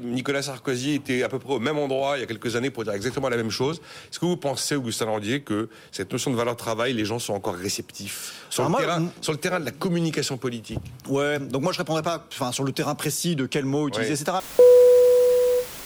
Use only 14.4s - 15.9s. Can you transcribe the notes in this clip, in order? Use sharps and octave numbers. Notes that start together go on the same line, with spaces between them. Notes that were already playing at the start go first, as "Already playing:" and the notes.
B4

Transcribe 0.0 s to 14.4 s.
Nicolas Sarkozy était à peu près au même endroit il y a quelques années pour dire exactement la même chose. Est-ce que vous pensez, Augustin Landier, que cette notion de valeur travail, les gens sont encore réceptifs? Sur, le, terrain, sur le terrain de la communication politique Ouais. Donc moi je répondrai pas, enfin sur le terrain précis de quel mot utiliser, etc.